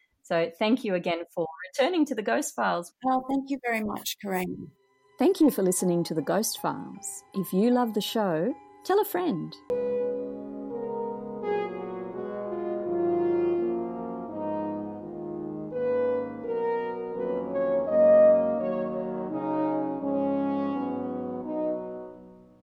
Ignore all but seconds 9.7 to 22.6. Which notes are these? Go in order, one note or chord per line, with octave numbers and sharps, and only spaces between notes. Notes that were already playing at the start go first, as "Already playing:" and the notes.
Already playing: F#2 C#3 G#3 B4
B2 G#3 C#4
C#3 G#3 B3 A#4
A#2 F#3 B3 G#4
F#4
B2 G#3 B3 F#4
F4
G#2 D#3 F#3 F4
F#2 F3 A#3
G#2 F3 G#3 B3 D#4
D#2 D#3 G#3 F4
G#2 D#3 A#3 C#4 B4
B2 F#3 B3 A#4
F2 D#3 F#3 A#3 C#4 B4
C#5
G#2 F#3 A#3 C#4 D#5
D#2 D#3 F#3 A#3 C#5
C#3 F#3 C#4 D#4
G#2 F3 G#3 C#4
G#2 F#3 B3
B2 F#3 B3 D#4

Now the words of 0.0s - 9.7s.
So thank you again for returning to the Ghost Files. Well, thank you very much, Corinne. Thank you for listening to the Ghost Files. If you love the show, tell a friend